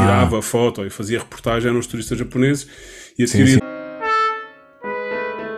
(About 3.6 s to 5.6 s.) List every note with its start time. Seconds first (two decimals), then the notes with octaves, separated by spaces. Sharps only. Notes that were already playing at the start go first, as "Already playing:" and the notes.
Already playing: C4 C#4 D#4
4.02 A4
4.83 G#3 B4
5.11 A3
5.39 A3